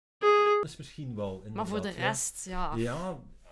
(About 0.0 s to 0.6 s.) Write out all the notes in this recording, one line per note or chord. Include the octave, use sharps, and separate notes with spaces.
G#4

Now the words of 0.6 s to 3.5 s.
is misschien wel. Maar voor de rest, ja. Ja, ja